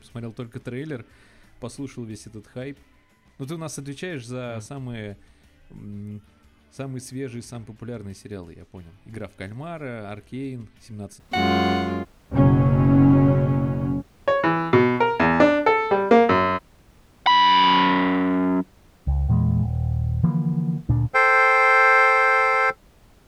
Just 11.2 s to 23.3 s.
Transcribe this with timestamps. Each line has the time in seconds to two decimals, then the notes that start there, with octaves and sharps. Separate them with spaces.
11.34 F#2 G#3 F4 F#5
12.32 F#1 F#2 B2 F#3 C#4
14.28 C#5
14.44 E3
14.73 B2
15.00 A#4
15.20 E2
15.40 D4
15.66 A4
15.91 G3
16.11 A#3
16.29 F#2
17.27 F#2 B5
19.07 C#2
19.29 E2 A#2 E3 G#3
19.63 D#1
20.23 D3 E3 F3 A#3
20.89 D2 A#2 D4
21.14 A4 C5 G5